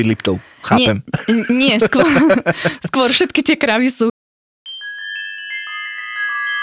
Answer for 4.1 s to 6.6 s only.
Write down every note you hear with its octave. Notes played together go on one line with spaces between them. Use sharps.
G7
G#6
A6
E7
F#7
C7
D#6
B6
B6
G#6
D6
G7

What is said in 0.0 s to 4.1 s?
Liptov, chápem. Nie, nie skôr, skôr všetky tie kravy sú